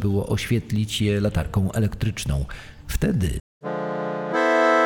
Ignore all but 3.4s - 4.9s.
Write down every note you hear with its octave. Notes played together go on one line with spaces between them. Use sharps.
D3 F3 G#3
B3 E4 A4 C5 E5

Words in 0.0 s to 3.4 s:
było oświetlić je latarką elektryczną. Wtedy